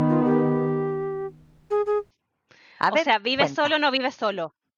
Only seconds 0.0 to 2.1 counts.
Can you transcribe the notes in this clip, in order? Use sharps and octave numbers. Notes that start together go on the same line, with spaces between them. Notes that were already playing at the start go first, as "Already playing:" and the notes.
Already playing: D#3 B3
F4
G4
G#4
G#4